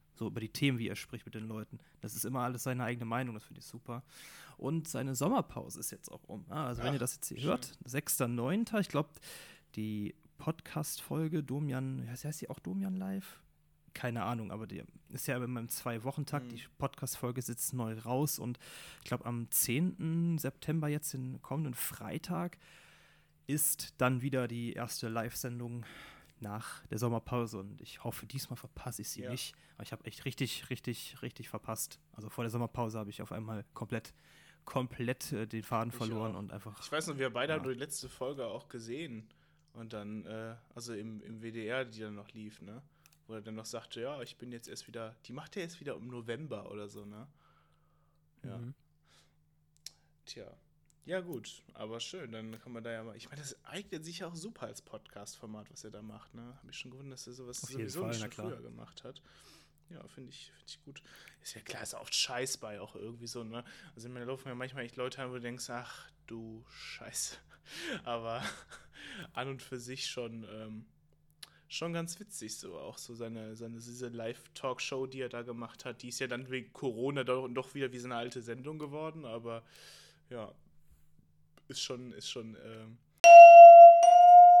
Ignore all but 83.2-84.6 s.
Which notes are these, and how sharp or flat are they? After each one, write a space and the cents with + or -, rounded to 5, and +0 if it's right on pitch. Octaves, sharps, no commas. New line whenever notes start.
F5 -40
F5 +25